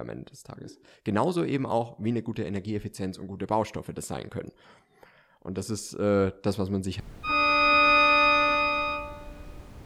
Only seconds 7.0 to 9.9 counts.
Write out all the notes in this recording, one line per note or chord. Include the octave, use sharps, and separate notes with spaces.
D4 D#6